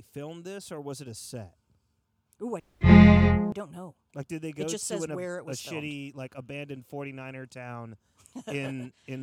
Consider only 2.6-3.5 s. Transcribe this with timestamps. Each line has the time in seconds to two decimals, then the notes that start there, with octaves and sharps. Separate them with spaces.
2.84 F1 F3 G#3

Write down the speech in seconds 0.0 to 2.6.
filmed this, or was it a set? Ooh, I